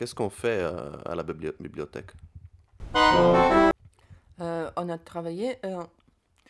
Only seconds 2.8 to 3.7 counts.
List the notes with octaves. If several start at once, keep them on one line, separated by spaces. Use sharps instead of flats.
D#4 B4 F#5 C6 F#6
F2 B2 D3 F3
C4 F#4 A4
G3 E4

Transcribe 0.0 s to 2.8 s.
Qu'est-ce qu'on fait euh, à la bibli- bibliothèque?